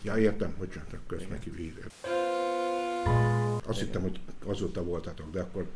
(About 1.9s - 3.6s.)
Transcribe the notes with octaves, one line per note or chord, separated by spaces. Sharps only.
B3 F4 C5
A#2 G#3 B5 A6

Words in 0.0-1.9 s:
Ja, értem, hogy csak közben kivízél.